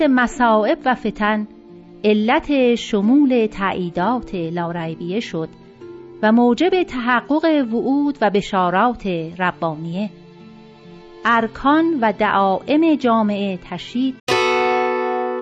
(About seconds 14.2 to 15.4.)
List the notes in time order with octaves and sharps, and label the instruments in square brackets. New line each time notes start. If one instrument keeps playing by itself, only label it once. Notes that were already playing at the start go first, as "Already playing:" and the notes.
[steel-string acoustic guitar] B3 F#4 A4